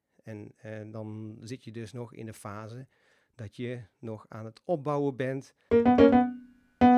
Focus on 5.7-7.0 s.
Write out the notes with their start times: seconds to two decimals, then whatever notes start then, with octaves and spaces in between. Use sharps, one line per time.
5.71 A#3
5.86 B3
5.98 A#3 C#4
6.12 B3
6.81 B3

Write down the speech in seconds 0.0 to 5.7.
En dan zit je dus nog in de fase dat je nog aan het opbouwen bent